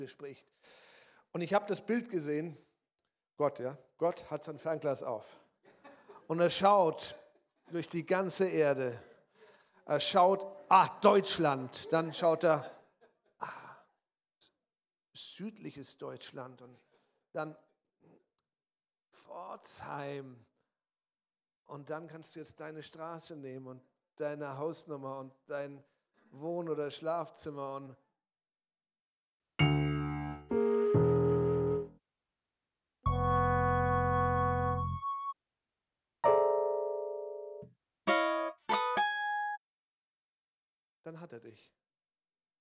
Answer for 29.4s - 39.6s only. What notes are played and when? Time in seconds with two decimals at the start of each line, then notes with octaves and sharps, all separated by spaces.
29.59 D2 C#7 F7
30.51 A#3 G#4
30.94 E1
33.06 F1 B3 C#6
36.24 G#4 A4 C5 D5 E5 A#5
38.07 E4 C#5 D#5 F5
38.69 A4 B4 B5 D#6
38.97 G#5